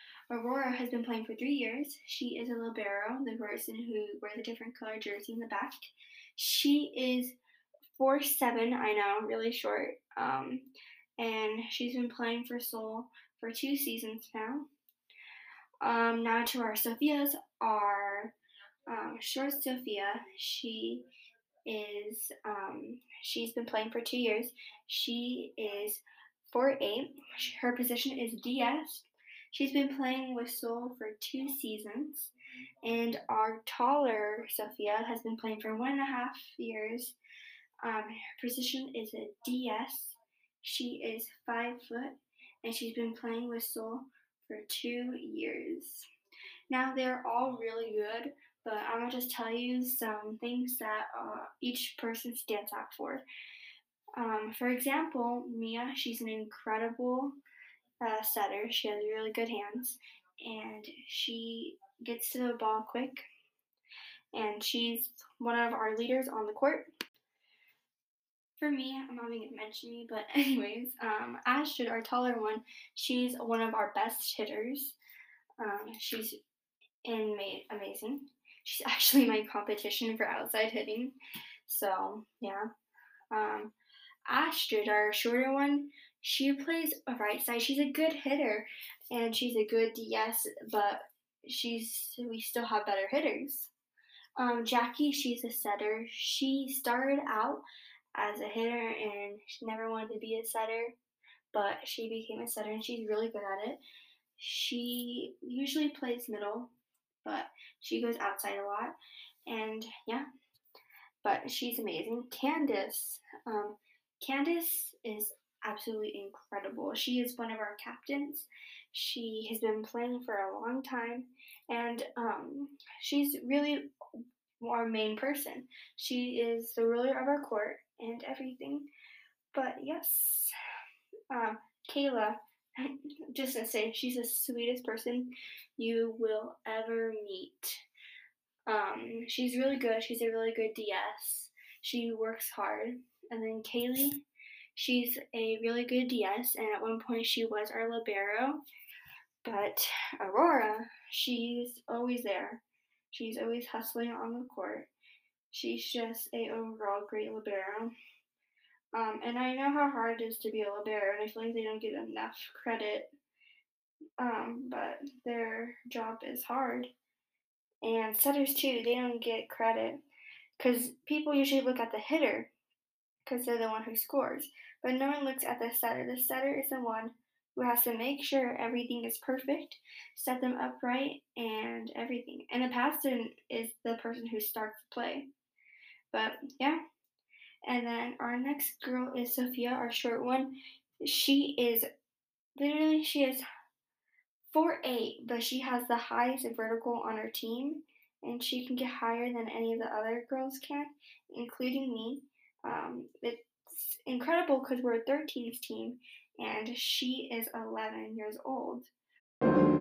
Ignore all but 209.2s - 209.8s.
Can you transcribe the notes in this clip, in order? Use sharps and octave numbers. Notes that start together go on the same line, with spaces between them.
D#2 D3 F#3 C5